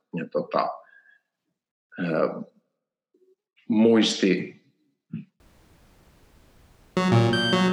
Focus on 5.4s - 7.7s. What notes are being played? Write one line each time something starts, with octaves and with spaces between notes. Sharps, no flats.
F#3
A#2
G6
F#3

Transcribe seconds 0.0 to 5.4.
ja tota, äh, muisti